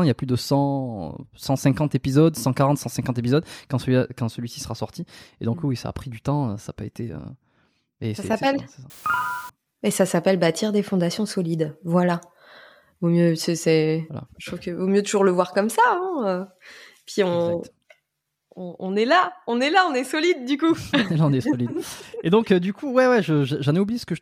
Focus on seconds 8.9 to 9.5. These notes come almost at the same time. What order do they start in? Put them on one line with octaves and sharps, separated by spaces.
D#6 F6 B5 F#6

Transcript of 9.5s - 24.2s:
Et ça s'appelle bâtir des fondations solides. Voilà. Vaut mieux, c'est, c'est, Voilà. je trouve que vaut mieux toujours le voir comme ça. Hein. euh. Puis on, Exact. on, on est là, on est là, on est solide du coup. J'en ai solide. Et donc euh, du coup, ouais, ouais, je- je- j'en ai oublié ce que je